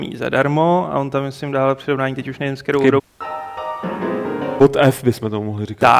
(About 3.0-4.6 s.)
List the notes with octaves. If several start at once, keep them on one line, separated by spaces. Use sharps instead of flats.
D#5 G5 A5 A#5 E6
D#5 F#5 A#5 D6
C2 G#2 B2 F3 F#3
G#3 B3 C4 D#4 E4 G#4
A2 D3 A#4
C4 C#4 D5 F#5 A#5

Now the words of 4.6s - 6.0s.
bod F bychom to mohli říkat.